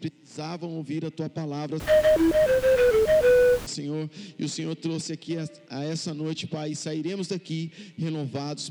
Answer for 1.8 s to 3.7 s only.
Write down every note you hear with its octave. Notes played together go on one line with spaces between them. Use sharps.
D#5
D#5
E4
D#5
C5
C5
B4
A4
D#5
B4